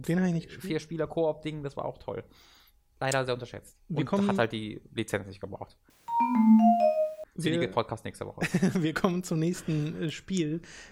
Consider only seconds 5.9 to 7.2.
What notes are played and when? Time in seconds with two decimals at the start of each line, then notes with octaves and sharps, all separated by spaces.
6.08 A#5
6.20 B3
6.35 A3
6.59 F5
6.80 D#5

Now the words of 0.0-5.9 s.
Den habe ich nicht gespielt. Vier Spieler-Koop-Ding, das war auch toll leider sehr unterschätzt. Wir und kommen, hat halt die Lizenz nicht gebraucht.